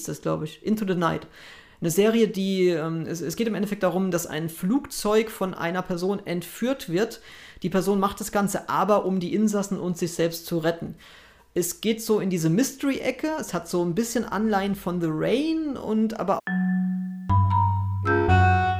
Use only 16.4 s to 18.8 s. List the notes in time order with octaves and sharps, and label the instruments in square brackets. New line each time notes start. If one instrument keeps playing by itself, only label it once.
[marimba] F#3
[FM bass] G2 [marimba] B5
[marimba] A#5 B5
[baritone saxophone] C#2 [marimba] E6 G6
[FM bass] F#2 [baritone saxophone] F#4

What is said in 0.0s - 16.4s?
das, glaube ich. Into the Night. Eine Serie, die, ähm, es, es geht im Endeffekt darum, dass ein Flugzeug von einer Person entführt wird. Die Person macht das Ganze aber, um die Insassen und sich selbst zu retten. Es geht so in diese Mystery-Ecke. Es hat so ein bisschen Anleihen von The Rain und aber